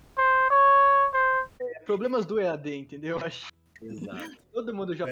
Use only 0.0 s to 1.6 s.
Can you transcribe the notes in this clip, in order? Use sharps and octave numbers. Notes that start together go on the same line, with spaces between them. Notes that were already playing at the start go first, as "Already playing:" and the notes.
C5
C#5
C5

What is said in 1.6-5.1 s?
é problemas do EAD, entendeu? Exato. Todo mundo já é.